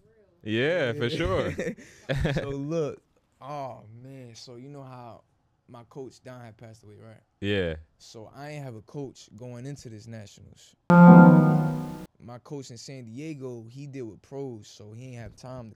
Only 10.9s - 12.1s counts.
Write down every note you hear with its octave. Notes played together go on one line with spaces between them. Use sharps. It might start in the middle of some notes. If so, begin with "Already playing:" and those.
Already playing: F3
D#3 F#3 B3